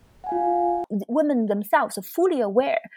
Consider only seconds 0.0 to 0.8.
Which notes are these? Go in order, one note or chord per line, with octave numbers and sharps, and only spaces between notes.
F4 F5 F#5 G#5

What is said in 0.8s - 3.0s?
women themselves are fully aware